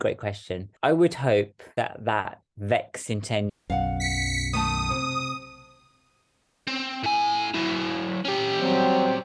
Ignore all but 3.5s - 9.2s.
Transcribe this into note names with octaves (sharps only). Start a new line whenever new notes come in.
B1 F#2 F5 F#5
B6 C#7
D#3 A3 A5 D#6
C3
C4
A2 G#5
F#3 E4
C#4 G4
F#3 G3 C4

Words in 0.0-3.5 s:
great question. I would hope that that Vex in 10